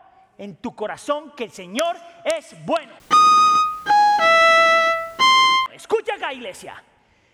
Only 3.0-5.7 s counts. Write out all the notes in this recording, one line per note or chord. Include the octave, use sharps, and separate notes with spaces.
D#6
G#5
E5
C6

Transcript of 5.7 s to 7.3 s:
Escucha acá, iglesia.